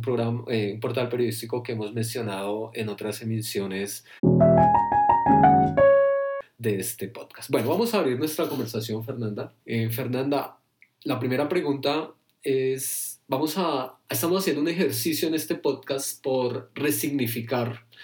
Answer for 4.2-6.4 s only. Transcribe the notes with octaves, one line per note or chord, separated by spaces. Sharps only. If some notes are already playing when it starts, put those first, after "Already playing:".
E1 E2 B2
E5
G#5
A#5
G#5
A#5
F#1 F#2 D#3 G#3 G#5
F#5
C#5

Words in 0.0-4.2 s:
programa, eh, portal periodístico que hemos mencionado en otras emisiones